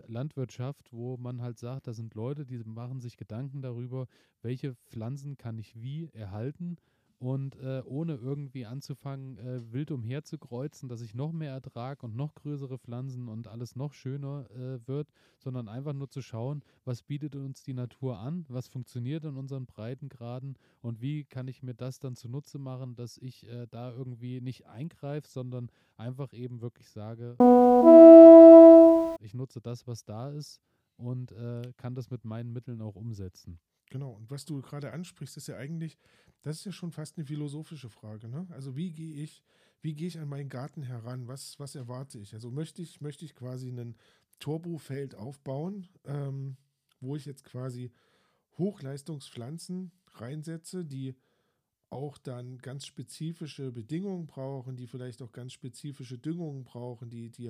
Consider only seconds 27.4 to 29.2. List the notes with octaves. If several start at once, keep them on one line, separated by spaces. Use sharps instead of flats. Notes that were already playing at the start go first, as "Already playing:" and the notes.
Already playing: B3
E4